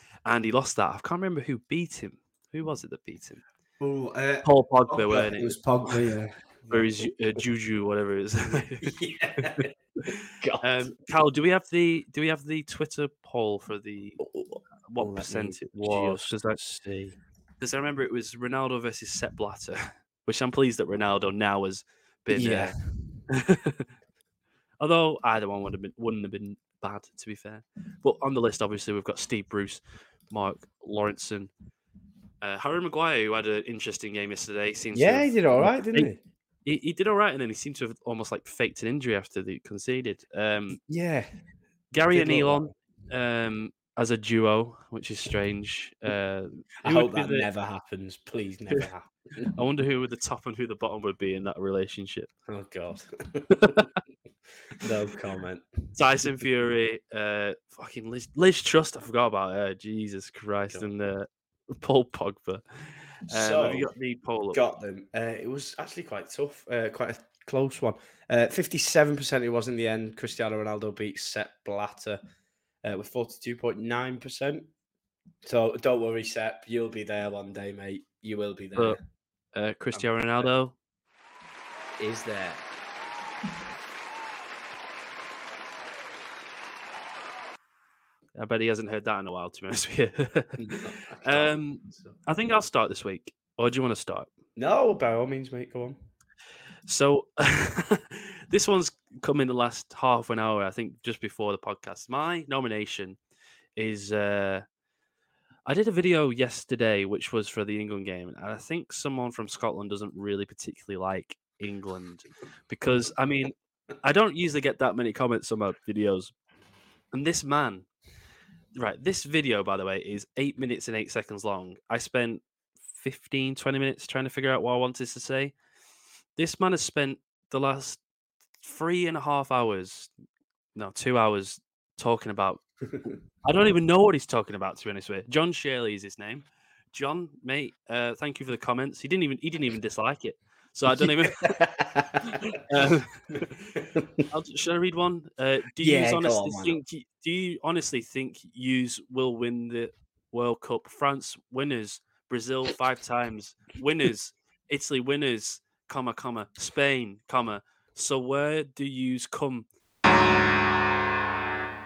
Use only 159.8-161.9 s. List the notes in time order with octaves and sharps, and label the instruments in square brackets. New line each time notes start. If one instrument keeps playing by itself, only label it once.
[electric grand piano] D2 G#2 F#3 A#5